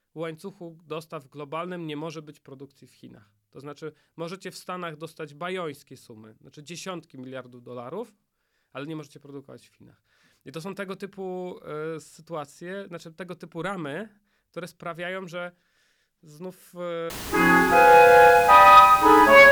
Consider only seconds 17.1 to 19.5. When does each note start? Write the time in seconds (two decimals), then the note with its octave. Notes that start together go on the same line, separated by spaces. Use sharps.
17.31 F3 C4 D4 E4 F#4 G#4
17.72 B4 C5 F5 G#5
18.49 D5 G5 B5 D#6
19.02 D4 D#4 G#4 A4 G#5 B5
19.26 A3 C#5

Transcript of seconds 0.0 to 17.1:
łańcuchu dostaw globalnym nie może być produkcji w Chinach. To znaczy, możecie w Stanach dostać bajońskie sumy, znaczy dziesiątki miliardów dolarów, ale nie możecie produkować w Chinach. I to są tego typu y, sytuacje, znaczy tego typu ramy, które sprawiają, że znów